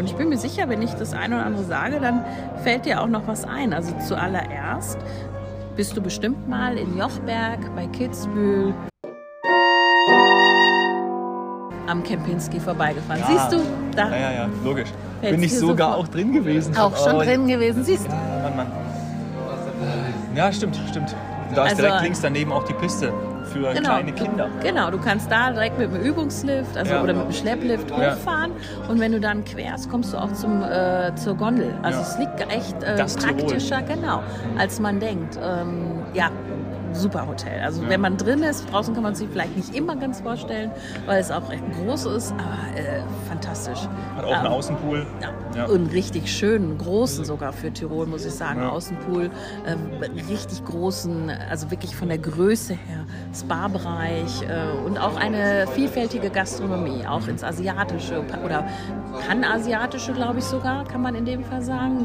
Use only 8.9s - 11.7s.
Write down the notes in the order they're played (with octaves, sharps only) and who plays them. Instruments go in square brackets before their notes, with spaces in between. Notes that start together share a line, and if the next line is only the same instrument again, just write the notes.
[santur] D5
[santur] F4 C#5 [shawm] A#5
[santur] G3 B3 G4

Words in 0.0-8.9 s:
Und ich bin mir sicher, wenn ich das eine oder andere sage, dann fällt dir auch noch was ein. Also zuallererst bist du bestimmt mal in Jochberg bei Kitzbühel